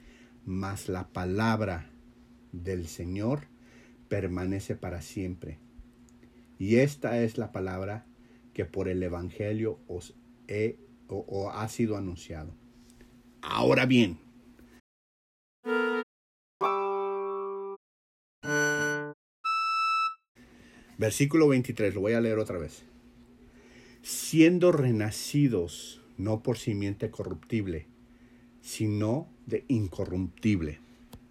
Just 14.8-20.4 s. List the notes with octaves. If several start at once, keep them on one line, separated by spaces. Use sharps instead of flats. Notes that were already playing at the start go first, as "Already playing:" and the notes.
B3 A4 A#4
G3 C#6 D6 E6
D3 F#6
E6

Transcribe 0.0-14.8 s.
Mas la palabra del Señor permanece para siempre. Y esta es la palabra que por el Evangelio os he o, ha sido anunciado. Ahora bien,